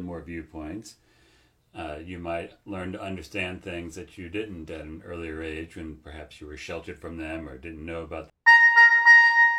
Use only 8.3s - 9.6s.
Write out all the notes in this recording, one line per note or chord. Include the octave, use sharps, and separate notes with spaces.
A#5
A#5
A#5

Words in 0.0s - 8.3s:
more viewpoints. Uh, you might learn to understand things that you didn't at an earlier age when perhaps you were sheltered from them or didn't know about